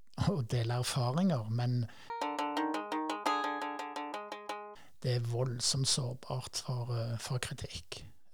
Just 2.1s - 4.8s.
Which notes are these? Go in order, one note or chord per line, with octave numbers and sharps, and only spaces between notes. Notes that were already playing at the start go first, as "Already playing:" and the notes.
Already playing: A#4
D3
D3
D#3
G#3
D#3
G#3
D3 G#4
D3
D3
D3
D3
G#3
G#3
G#3